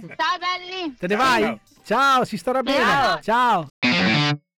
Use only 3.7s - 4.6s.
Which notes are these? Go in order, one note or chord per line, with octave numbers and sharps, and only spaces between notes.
B2
F3
F#2
A2
D3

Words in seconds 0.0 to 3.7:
Ciao belli. Te ne vai? Ciao, si starà bene. Ciao. Ciao.